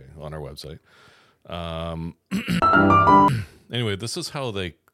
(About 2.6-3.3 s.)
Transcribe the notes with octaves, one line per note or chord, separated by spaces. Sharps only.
E6
G2 E3 G3 F6
D6
D3 G3 B5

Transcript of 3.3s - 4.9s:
anyway, this is how they